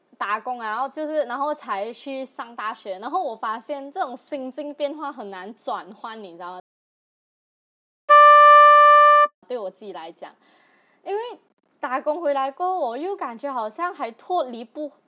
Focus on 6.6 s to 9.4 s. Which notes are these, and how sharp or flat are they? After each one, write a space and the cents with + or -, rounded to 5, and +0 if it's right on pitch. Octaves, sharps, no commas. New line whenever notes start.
D5 +10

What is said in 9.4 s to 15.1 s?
对我自己来讲，因为打工回来过后，我又感觉好像还脱离不。